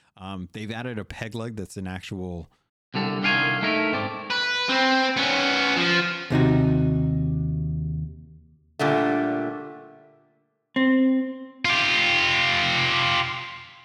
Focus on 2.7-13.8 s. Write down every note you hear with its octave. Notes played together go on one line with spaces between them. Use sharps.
C2 D3 G3 A4
C2 D3 D#3 F5 G5 G#5
A3 D#4 E4 A4 A#4
G#2 C4 D5
B4
C4
B3 C#4
F3
D#2 C3 D#4 F#4
A#2 D3 G3 A3
C4
F4 G4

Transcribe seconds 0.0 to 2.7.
Um, they've added a peg leg that's an actual